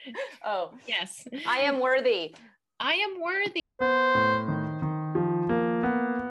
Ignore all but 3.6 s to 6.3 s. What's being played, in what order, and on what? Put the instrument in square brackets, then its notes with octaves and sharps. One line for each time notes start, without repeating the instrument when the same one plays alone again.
[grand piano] B3 [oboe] C5
[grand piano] A2
D#3
D#3
F3
A#3
B3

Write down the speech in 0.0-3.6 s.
Oh, yes. I am worthy. I am worthy.